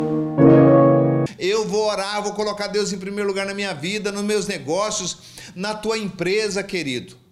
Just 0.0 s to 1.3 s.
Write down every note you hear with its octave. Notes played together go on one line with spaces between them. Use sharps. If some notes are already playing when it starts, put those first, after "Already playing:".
Already playing: D#3 A#3
C#3 E3 A#3 C#5
D#5
C#5